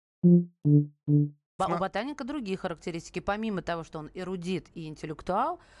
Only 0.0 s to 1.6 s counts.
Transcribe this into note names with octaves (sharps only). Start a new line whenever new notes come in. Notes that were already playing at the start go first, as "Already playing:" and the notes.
F3
D3
D3